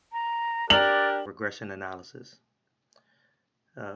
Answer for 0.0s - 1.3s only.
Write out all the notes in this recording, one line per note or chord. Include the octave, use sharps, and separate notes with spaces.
A#5
D4 G4 A#4 D5 F#6 F#7